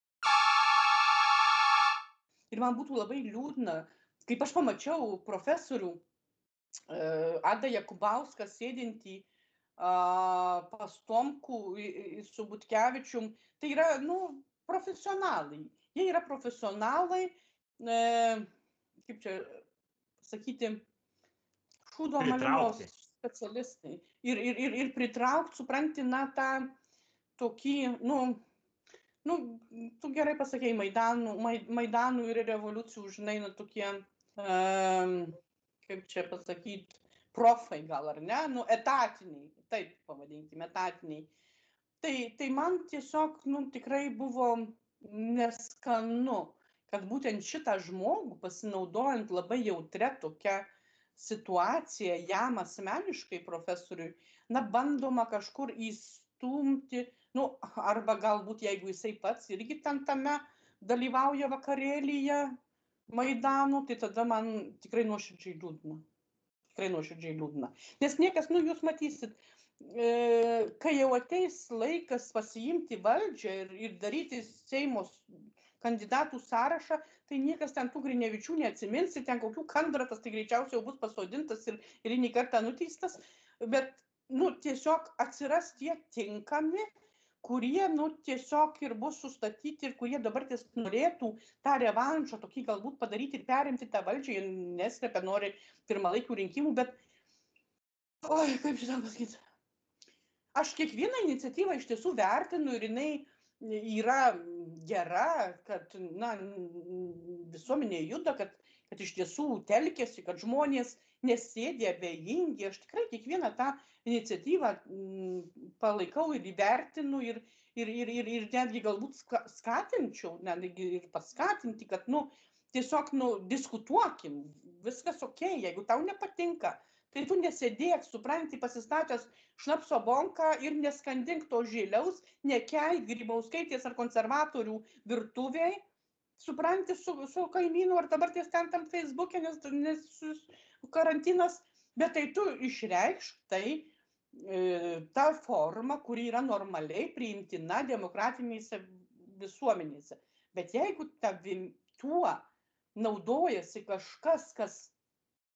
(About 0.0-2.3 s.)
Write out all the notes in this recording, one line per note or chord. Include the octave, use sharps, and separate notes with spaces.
G#5 A5 C#6 D6 E6 F6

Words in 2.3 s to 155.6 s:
Ir man būtų labai liūdna, kaip aš pamačiau profesorių e, Ada Jakubauską sėdintį a, pas Tomkų i- i- su Butkevičium, tai yra, nu, profesionalai. Jie yra profesionalai, e, kaip čia sakyti, šūdo Pritraukti. Specialistai. Ir, ir, ir, ir pritraukti, supranti, na, tą tokį, nu, nu, tu gerai pasakėjai, Maidanų, Mai- Maidanų ir revoliucijų, žinai, na, tokie, um, kaip čia pasakyti, profai gal ar ne, nu, etatiniai, taip pavadinkime, etatiniai. Tai, tai man tiesiog, nu, tikrai buvo neskanu, kad būtent šitą žmogų, pasinaudojant labai jautrę tokią situaciją jam asmeniškai profesoriui, na, bandoma kažkur įstumti, nu, arba galbūt jeigu jisai pats irgi ten tame dalyvauja vakarėlyje Maidano, tai tada man tikrai nuoširdžiai liūdna. Tikrai nuoširdžiai liūdna. Nes niekas, nu, jūs matysit, e, kai jau ateis laikas pasiimti valdžią ir, ir daryti Seimo kandidatų sąrašą, tai niekas ten tų Grinevičių neatsimins, ten kokių kandratas, tai greičiausiai jau bus pasodintas ir, ir į kartą nuteistas, bet, nu, tiesiog atsiras tie tinkami, kurie, nu, tiesiog ir bus sustatyti ir kurie dabar ties norėtų tą revanšą tokį galbūt padaryti ir perimti tą valdžią, jie neslepia, nori pirmalaikių rinkimų, bet, oi, kaip šitą pasakyti. Aš kiekvieną iniciatyvą iš tiesų vertinu ir jinai yra gera, kad na, visuomenė juda, kad, kad iš tiesų telkėsi, kad žmonės nesėdė abejingi. Aš tikrai kiekvieną tą iniciatyvą palaikau ir įvertinu ir, ir, ir, ir, ir netgi galbūt ska- skatinčiau, netgi ir paskatinti, kad nu, tiesiog nu, diskutuokim, viskas ok, jeigu tau nepatinka. Tai tu nesėdėk, supranti, pasistatęs šnapso bonką ir neskandink to žėliaus, nekelk grybauskaitės ar konservatorių virtuviai, supranti, su, su kaimynu ar dabar ties ten tam Facebook'e, nes, nes karantinas, bet tai tu išreikšk tai e, tą formą, kuri yra normaliai priimtina demokratinėse visuomenėse. Bet jeigu tavim tuo naudojasi kažkas, kas